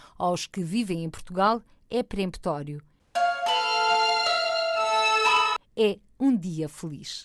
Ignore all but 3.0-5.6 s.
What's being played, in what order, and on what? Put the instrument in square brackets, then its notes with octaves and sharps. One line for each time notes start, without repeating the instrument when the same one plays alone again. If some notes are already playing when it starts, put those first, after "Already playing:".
[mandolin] C#5 F5
[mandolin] A4 B4 [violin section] F5 F6
[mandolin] E5
[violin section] A4 E6
[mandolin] A#4 B5 D#6